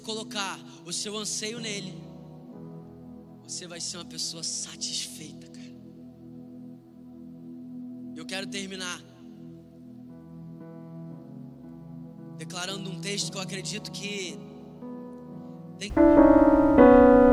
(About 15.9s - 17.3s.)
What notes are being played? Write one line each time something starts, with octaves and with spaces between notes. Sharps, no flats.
D4 E4
C#4 D#4
B3 C#4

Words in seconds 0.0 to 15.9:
colocar o seu anseio nele, você vai ser uma pessoa satisfeita, cara. Eu quero terminar declarando um texto que eu acredito que tem